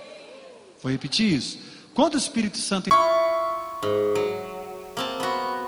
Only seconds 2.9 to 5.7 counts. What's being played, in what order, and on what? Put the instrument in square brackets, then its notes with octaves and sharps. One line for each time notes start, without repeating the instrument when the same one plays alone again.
[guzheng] E4 F4 [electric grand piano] C#6
[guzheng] G#2
F#3
A#3 C4 A5
B3 F#4